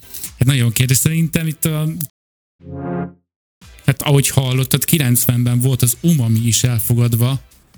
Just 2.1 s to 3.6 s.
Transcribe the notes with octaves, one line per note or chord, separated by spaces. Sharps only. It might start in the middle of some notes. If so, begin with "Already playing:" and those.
F2 C#3 F3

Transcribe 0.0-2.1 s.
Hát nagyon kérdés, szerintem itt a,